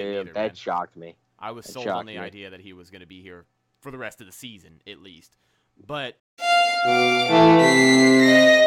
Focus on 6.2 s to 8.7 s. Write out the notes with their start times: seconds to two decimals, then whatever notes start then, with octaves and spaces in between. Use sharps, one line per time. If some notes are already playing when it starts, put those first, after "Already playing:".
6.41 F5
6.85 B2 F5 D6
7.29 E3 A3
7.60 C3 B6 C7
8.22 D#5 A#6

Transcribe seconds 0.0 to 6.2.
didn't either. That man. shocked me. I was that sold on the me. idea that he was going to be here for the rest of the season, at least. But